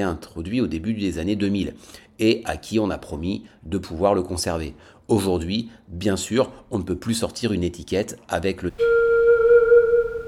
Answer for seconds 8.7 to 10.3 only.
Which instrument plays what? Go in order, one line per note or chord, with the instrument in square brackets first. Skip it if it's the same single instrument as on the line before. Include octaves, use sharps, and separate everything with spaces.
[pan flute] A#4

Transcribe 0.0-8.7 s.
introduit au début des années 2000, et à qui on a promis de pouvoir le conserver. Aujourd'hui, bien sûr, on ne peut plus sortir une étiquette avec le